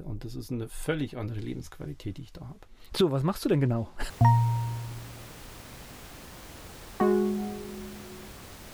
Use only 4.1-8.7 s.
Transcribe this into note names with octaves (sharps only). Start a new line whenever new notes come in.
A#2 A#5
G#3 F#4